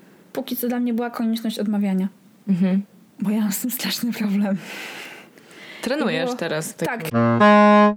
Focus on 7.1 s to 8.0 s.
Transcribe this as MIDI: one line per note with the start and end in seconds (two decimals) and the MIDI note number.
7.12 7.34 46
7.39 7.86 56